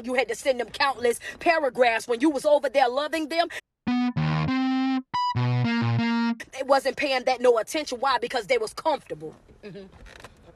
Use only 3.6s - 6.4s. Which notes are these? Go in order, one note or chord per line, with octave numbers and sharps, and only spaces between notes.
B3
D#2
C4
B5
B2
A#3
A#2
A#3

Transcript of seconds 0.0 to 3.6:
You had to send them countless paragraphs when you was over there loving them.